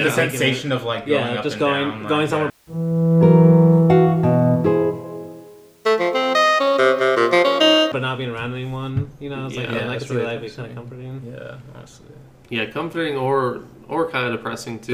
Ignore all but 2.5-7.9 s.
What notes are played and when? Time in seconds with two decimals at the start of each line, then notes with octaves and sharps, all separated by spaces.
2.72 E3
3.21 F#3 A#4
3.90 F#4 F5 F#5
4.23 B2
4.64 E4 G#4 C5
5.86 A3
5.99 F3
6.15 C4
6.35 D#5
6.60 C#4
6.78 C3
7.00 C3
7.17 A#2
7.32 F3
7.45 C#4
7.60 D#4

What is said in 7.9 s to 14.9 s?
but not being around anyone. You know, it's like Yeah, yeah, I that's can see really that be kind of comforting. Yeah, honestly. yeah, comforting or or kind of depressing too.